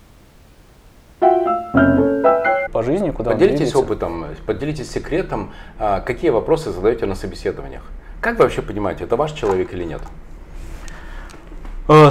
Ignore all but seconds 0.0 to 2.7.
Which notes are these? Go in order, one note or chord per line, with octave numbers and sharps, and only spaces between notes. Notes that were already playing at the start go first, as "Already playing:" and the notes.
F4 F#4 E5 F#5 G5
F5 E6
F#1 C3 C#4 E5 F6 G6
C#4 A4 C#5
B4 E5 G5 G#5 E6
C#5 G5 F#6 C7